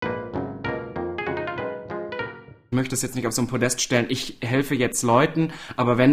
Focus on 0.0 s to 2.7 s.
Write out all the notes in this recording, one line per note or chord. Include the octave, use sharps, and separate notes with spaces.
A#1 G#2 F3 A#3 B4
G#1 F#2 C#3 F#3
C#2 B2 F#3 A#3 A#4
F2 D#3 A#3
G#4
F2 C#3 G#3 F#4
D#4
F4
F#2 D#3 G#3 B4
F#2 F3 G#3
B4
C#3 F#3 A#3 A#4